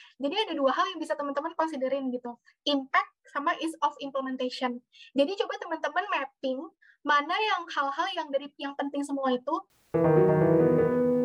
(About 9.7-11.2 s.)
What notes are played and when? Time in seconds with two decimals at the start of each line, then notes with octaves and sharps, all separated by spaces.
9.94 E3
10.04 D#3
10.16 F#3
10.29 D#3
10.41 E3
10.60 B3
10.78 B3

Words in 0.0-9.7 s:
Jadi ada dua hal yang bisa teman-teman considerin gitu. Impact sama ease of implementation. Jadi coba teman-teman mapping mana yang hal-hal yang dari yang penting semua itu